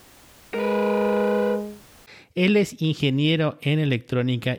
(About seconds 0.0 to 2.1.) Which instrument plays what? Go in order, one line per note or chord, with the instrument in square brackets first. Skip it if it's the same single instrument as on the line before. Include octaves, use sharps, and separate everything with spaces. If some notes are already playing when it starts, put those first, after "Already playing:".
[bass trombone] G#3 [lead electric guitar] A#4 B4